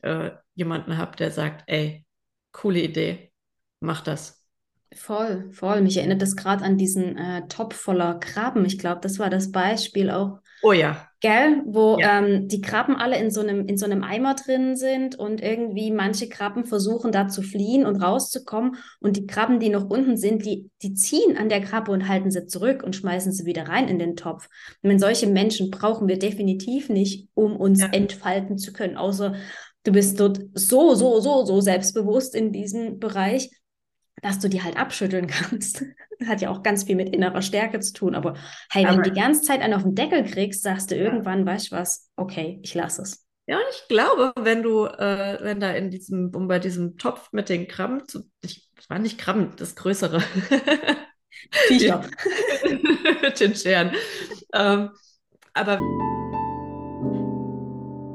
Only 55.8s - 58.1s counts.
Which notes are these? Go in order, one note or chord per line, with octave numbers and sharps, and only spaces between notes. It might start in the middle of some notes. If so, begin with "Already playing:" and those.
Already playing: E2 C3 F3 A3 D4 B5
A5
A5
C3 G#3 B3 D4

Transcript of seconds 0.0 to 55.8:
äh, jemanden habe, der sagt, ey, coole Idee, mach das. Voll, voll. Mich erinnert das gerade an diesen äh, Topf voller Krabben. Ich glaube, das war das Beispiel auch. Oh ja. Gell? Wo ja. ähm, die Krabben alle in so einem, in so einem Eimer drin sind und irgendwie manche Krabben versuchen da zu fliehen und rauszukommen. Und die Krabben, die noch unten sind, die, die ziehen an der Krabbe und halten sie zurück und schmeißen sie wieder rein in den Topf. Und wenn solche Menschen brauchen wir definitiv nicht, um uns ja. entfalten zu können, außer du bist dort so, so, so, so selbstbewusst in diesem Bereich dass du die halt abschütteln kannst. Das hat ja auch ganz viel mit innerer Stärke zu tun. Aber hey, wenn Aber, du die ganze Zeit einen auf den Deckel kriegst, sagst du irgendwann, weißt du was, okay, ich lasse es. Ja, und ich glaube, wenn du, äh, wenn da in diesem, um bei diesem Topf mit den Krabben zu, ich, das war nicht Krabben, das größere. Viecher. mit den Scheren. Ähm, aber